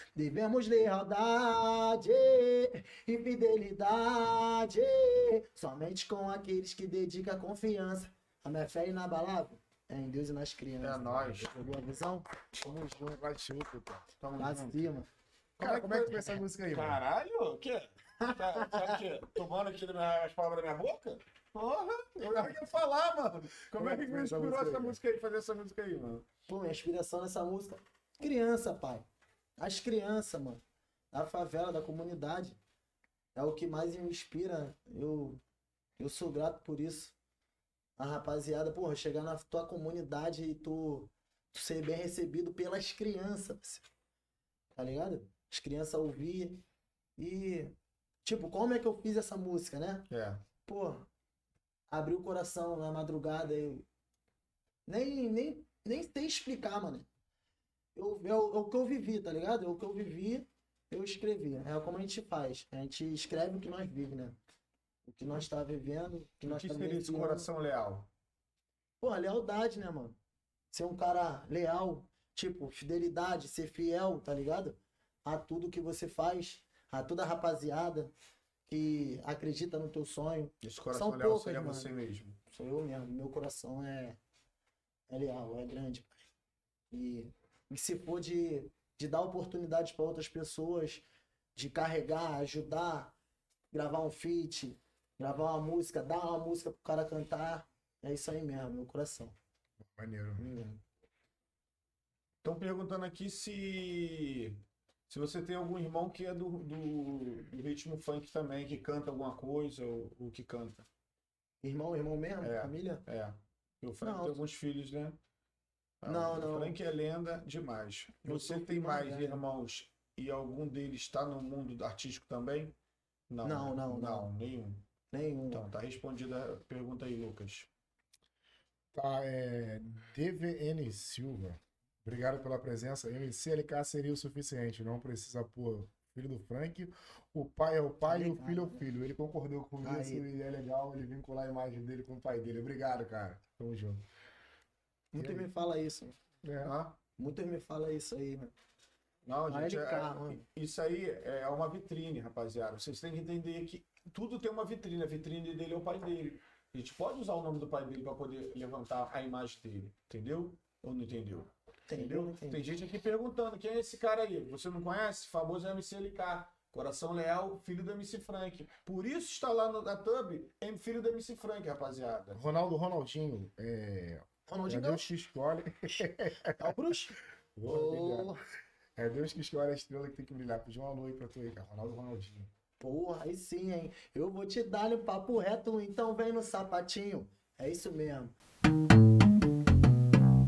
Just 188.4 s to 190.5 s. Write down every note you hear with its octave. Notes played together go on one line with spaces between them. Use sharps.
D#3
A2
G#3
D3
F1
B2
C2